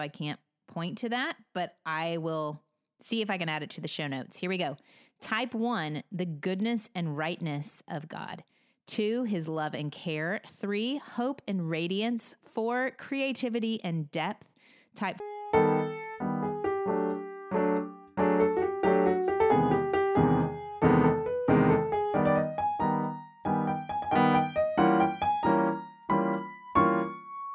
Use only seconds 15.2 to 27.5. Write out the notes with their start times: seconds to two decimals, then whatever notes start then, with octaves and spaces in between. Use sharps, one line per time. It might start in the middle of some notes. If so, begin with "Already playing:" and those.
Already playing: G#4
15.53 D#3 G3 B3 A4
16.20 D#3 G3 B3
16.43 G#4
16.64 G4
16.86 F#3 A3 D4
17.51 F#3 A3 D4
18.17 F#3 A3 D4 G#4
18.40 A4
18.57 F#4
18.62 G4
18.83 F#3 A3 D4 G4
19.06 F#4
19.28 G4
19.40 A4
19.50 E2 C3 D#3 G#3 B3 G#4
19.71 G4
19.93 G4
20.15 E2 C3 D#3 G#3 B3 G#4
20.82 E2 C3 D#3 G#3 B3 A4
21.04 A4
21.26 B4
21.48 E2 C3 D#3 G#3 B3 A#4
21.70 A4
21.92 G#4
22.14 D#3 G3 B3 D5
22.25 D5
22.35 D#5
22.58 G#5
22.79 D#3 G3 B3 A#5
23.45 D#3 G3 B3 G#5
23.67 G5
23.89 G#5
24.02 G#5
24.11 D#3 G3 B3 G5
24.34 G5
24.56 D#5
24.77 E3 G3 A#3 C#4 F4 F#5
25.00 G5
25.22 G#5
25.43 E3 G3 A#3 C#4 F4 A#5
26.09 E3 G3 A#3 C#4 F4 B5
26.75 E3 G3 A#3 C#4 F4 C#6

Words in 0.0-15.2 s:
I can't point to that, but I will see if I can add it to the show notes. Here we go. Type one, the goodness and rightness of God. Two, his love and care. Three, hope and radiance. Four, creativity and depth. Type